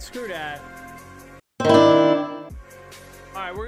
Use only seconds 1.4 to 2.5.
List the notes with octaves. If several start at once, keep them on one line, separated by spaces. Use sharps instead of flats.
D#3 C4 D4 E4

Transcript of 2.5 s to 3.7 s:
All right, we're